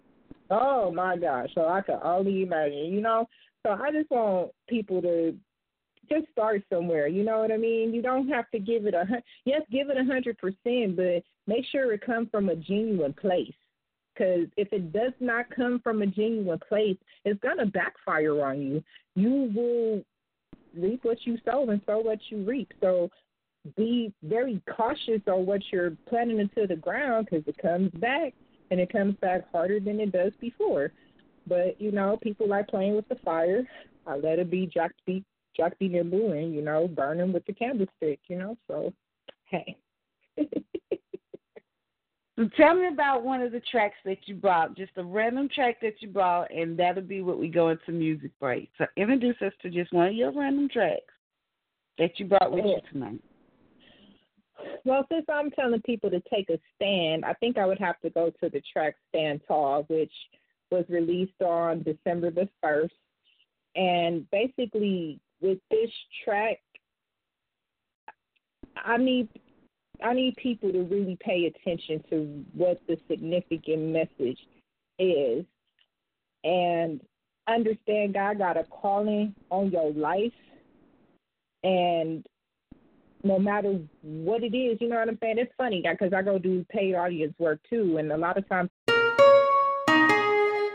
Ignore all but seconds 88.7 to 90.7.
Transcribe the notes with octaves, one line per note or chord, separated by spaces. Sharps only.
A#4
C#5
D#4
G#4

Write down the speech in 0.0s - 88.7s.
Oh my gosh! So I could only imagine, you know. So I just want people to just start somewhere. You know what I mean? You don't have to give it a yes, give it a hundred percent, but make sure it comes from a genuine place. Because if it does not come from a genuine place, it's gonna backfire on you. You will reap what you sow and sow what you reap. So be very cautious on what you're planting into the ground because it comes back and it comes back harder than it does before. But you know, people like playing with the fire. I let it be Jack be Jack be nimble and you know burn burning with the candlestick. You know, so hey. So tell me about one of the tracks that you brought, just a random track that you brought, and that'll be what we go into music break. So introduce us to just one of your random tracks that you brought with you tonight. Well, since I'm telling people to take a stand, I think I would have to go to the track Stand Tall, which was released on December the 1st. And basically, with this track, I need I need people to really pay attention to what the significant message is and understand God got a calling on your life and no matter what it is, you know what I'm saying? It's funny because I go do paid audience work too, and a lot of times